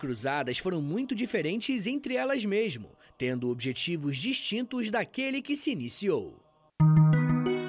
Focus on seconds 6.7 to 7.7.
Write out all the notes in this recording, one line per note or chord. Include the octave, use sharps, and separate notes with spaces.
D#3
D#3
B3
D#3
F#4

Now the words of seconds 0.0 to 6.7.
cruzadas foram muito diferentes entre elas mesmo, tendo objetivos distintos daquele que se iniciou.